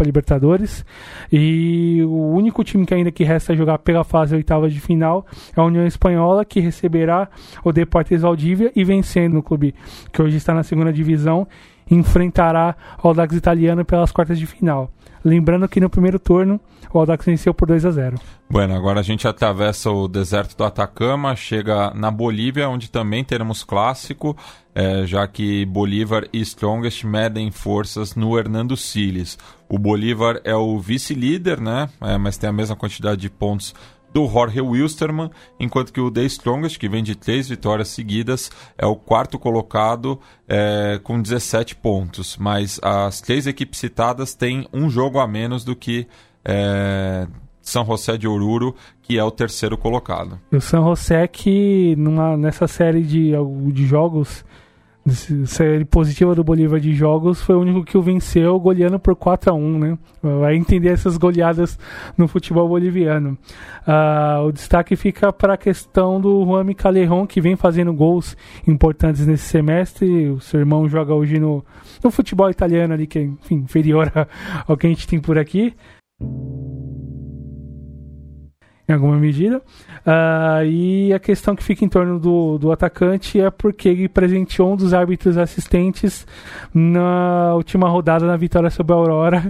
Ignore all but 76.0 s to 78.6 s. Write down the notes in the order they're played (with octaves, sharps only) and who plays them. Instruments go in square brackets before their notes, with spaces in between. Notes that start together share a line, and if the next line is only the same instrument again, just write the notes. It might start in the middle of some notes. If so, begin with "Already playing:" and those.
[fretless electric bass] D2 C3 A3